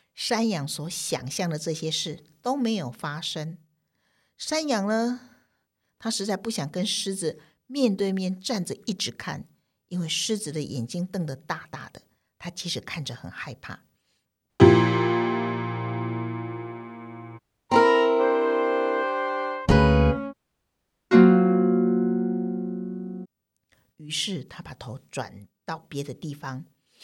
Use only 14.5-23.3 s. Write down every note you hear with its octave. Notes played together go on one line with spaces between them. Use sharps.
A#2 F3 E4 G4
C4 E4 A#4 A#5
D4 G4 C5
D2 A#3 C#4 G#4 B4
F#3 A#3 C4 F4 F#4